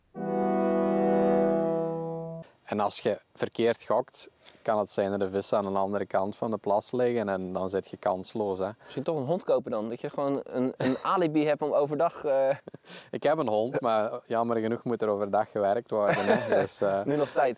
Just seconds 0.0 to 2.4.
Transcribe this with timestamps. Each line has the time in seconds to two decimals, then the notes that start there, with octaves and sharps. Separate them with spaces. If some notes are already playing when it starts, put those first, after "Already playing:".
0.17 E3 G3 B3 F#4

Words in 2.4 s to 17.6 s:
En als je verkeerd gokt, kan het zijn dat de vissen aan de andere kant van de plas liggen en dan zit je kansloos. Hè. Misschien toch een hond kopen dan. Dat je gewoon een, een alibi hebt om overdag... eh, Ik heb een hond, maar jammer genoeg moet er overdag gewerkt worden. Hè. Dus, eh, nu nog tijd.